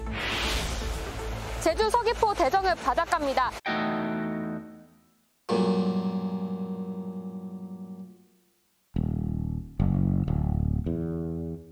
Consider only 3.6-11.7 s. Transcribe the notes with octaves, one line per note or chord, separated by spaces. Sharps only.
E2 A3 D#4 F#4 D#5 G5
B1 G2 A#2
D#1
F#1
D1
E2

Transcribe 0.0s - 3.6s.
제주 서귀포 대정읍 바닷가입니다.